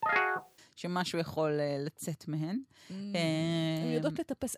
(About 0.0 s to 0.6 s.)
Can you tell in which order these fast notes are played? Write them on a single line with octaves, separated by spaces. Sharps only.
A5 D#5 F5 G#4 F#4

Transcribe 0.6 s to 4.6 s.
שמשהו יכול לצאת מהן. הן יודעות לטפס.